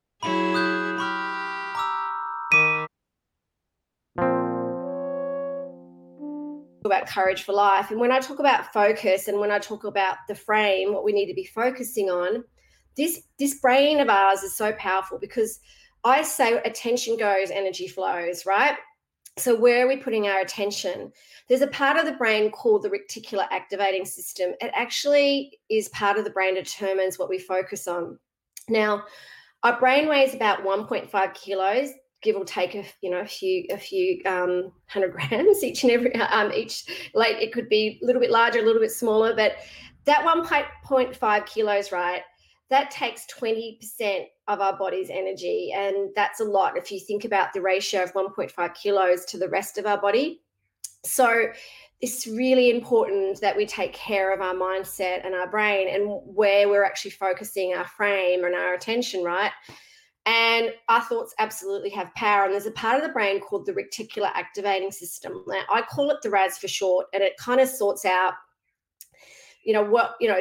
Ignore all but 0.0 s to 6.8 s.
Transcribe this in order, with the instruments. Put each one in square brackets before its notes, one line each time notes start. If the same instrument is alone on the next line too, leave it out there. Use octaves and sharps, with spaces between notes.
[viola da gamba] F#3 E4 G#4 [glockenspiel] B5
[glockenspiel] D#6 F#6 G6
[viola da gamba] G4 [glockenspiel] B5 C#6 F6
[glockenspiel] A#5 D6 E6
[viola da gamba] D#3 [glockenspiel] D6 B6 [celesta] D#7
[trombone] A#2 [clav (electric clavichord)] F3 C4
[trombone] C#5
D4